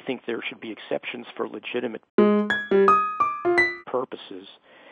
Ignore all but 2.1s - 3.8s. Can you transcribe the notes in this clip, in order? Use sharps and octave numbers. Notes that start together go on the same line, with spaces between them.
G#3
G#6
G3
D#6
D6
F4
B6